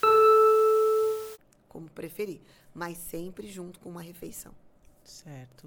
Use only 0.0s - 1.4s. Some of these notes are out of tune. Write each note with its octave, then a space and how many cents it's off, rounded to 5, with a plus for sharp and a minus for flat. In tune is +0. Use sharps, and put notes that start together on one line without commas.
A4 -15 E6 +0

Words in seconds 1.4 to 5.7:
como preferir, mas sempre junto com uma refeição Certo.